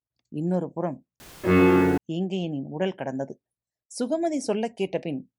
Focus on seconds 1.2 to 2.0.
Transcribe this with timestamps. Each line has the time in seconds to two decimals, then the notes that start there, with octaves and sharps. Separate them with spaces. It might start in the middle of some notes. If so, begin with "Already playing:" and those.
1.44 F#2 F#3
1.59 F3
1.75 D3